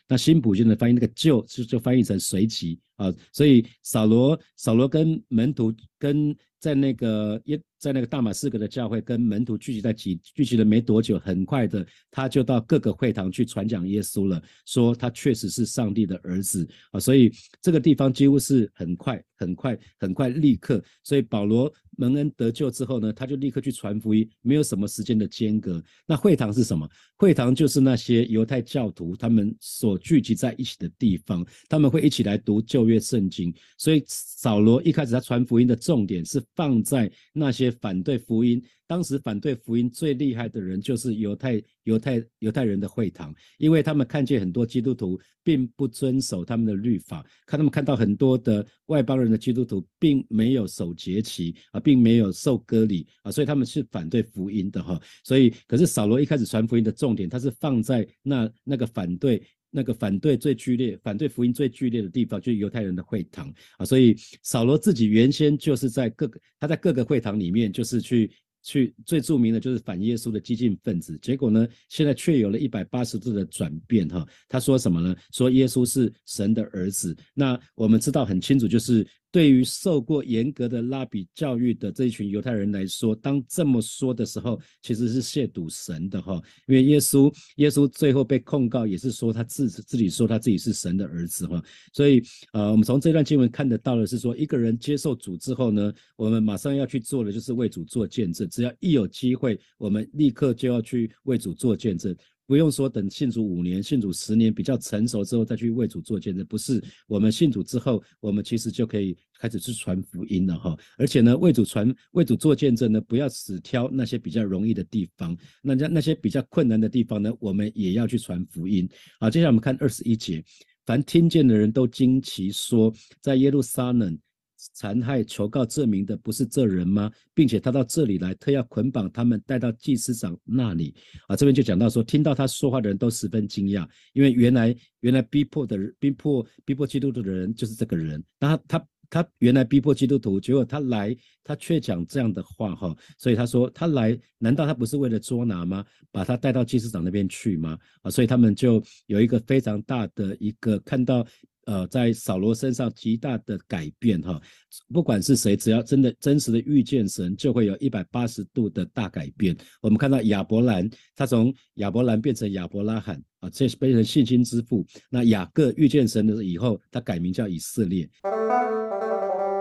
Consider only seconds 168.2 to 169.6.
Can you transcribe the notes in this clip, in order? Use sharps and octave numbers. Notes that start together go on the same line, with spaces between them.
G3
A3
B3
A3
G3
A3
G3
G3
F#3
G3